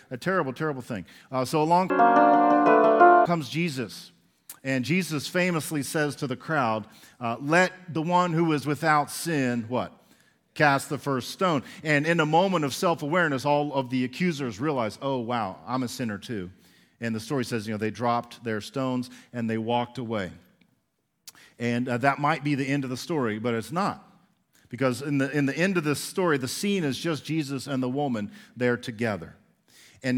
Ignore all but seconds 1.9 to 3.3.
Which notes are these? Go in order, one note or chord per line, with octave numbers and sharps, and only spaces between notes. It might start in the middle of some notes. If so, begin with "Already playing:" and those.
Already playing: F#3 C#4 D4 C5
A#3
D4
D4
D4
A3 B4
A3
F4